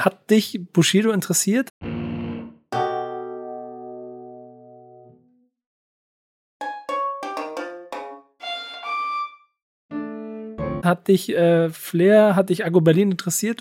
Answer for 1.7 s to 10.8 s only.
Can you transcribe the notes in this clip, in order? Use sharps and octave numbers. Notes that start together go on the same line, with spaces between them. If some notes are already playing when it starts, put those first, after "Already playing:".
G1 D#2 A#2 F3
B2 F#4 G4 A4 D#5
G#5
C#5
G4
D#3
F3
C#3
F5
D6
A3 D4
A1 D2 F3 C4 F4 C#5